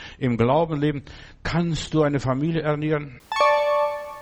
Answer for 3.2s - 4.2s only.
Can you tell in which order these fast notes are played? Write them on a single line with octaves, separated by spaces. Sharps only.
A5 C#6 D5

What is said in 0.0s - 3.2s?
im Glauben leben. Kannst du eine Familie ernähren?